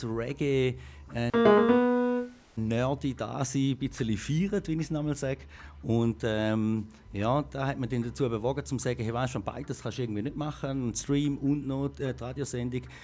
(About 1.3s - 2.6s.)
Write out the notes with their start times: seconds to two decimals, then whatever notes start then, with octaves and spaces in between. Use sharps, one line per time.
1.34 A#3
1.45 G#3
1.57 A#3
1.69 B3